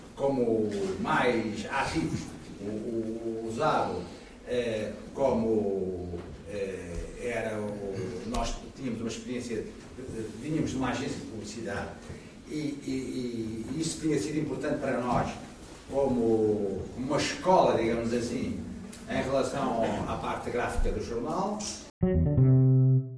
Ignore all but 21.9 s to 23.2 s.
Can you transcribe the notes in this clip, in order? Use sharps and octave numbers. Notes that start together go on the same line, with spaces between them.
F#3
E2
D3
C3